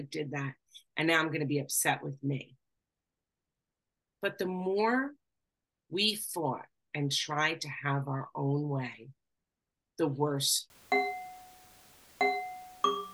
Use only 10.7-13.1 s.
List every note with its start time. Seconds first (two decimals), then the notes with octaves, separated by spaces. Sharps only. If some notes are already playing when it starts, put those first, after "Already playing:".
10.92 F#5
12.21 F#5
12.84 D6